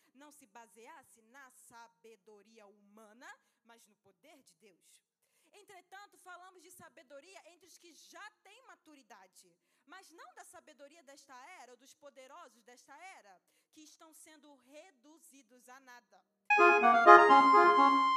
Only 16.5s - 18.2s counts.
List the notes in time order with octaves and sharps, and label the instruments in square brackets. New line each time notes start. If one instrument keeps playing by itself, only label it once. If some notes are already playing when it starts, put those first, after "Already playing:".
Already playing: [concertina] G#5
F4 G#4
A#3 F#5
F5
F4 G#4 D#5
A#5
C#4 C6
F4 G#4
C#4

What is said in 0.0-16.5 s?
não se baseasse na sabedoria humana, mas no poder de Deus. Entretanto, falamos de sabedoria entre os que já têm maturidade, mas não da sabedoria desta era ou dos poderosos desta era, que estão sendo reduzidos a nada.